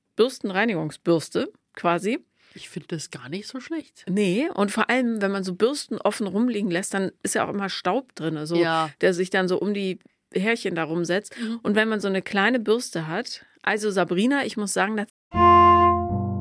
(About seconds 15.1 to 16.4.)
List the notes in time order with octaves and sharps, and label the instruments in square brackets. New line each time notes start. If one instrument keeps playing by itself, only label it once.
[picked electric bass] F2 A2 [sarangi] F4
[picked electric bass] G2 B2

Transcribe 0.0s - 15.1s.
Bürstenreinigungsbürste quasi. Ich finde das gar nicht so schlecht. Nee, und vor allem, wenn man so Bürsten offen rumliegen lässt, dann ist ja auch immer Staub drin, so, Ja. der sich dann so um die Härchen da rumsetzt. Und wenn man so eine kleine Bürste hat, also Sabrina, ich muss sagen, da hat